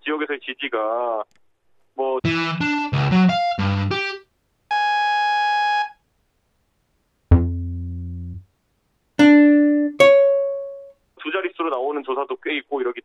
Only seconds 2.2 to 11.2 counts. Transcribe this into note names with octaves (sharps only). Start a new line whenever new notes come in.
E3
D4
C#2
F#3
F5
G2
G4
G#5
F2
D4
C#5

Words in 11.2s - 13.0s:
두 자릿수로 나오는 조사도 꽤 있고 이러기